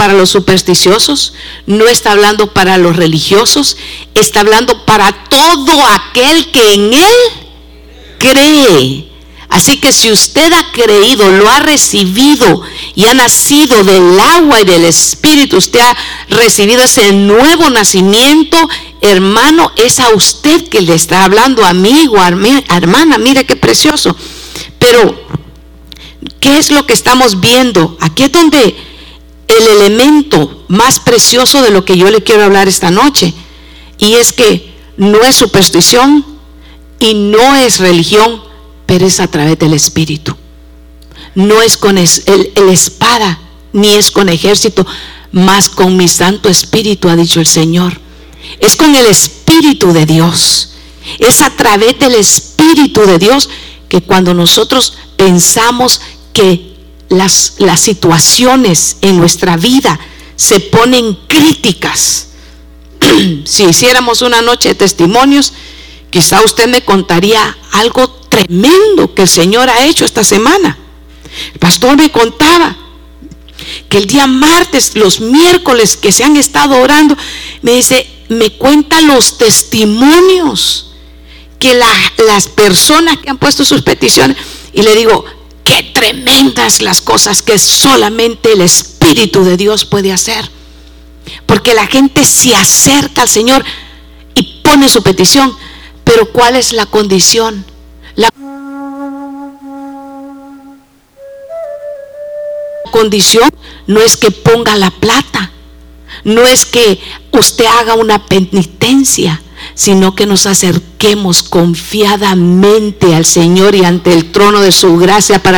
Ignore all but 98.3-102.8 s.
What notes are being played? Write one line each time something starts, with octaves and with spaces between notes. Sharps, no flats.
C#4
C#4
C#5
E5
D5
D5
C#5
D5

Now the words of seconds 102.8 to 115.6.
condición no es que ponga la plata, no es que usted haga una penitencia, sino que nos acerquemos confiadamente al Señor y ante el trono de su gracia para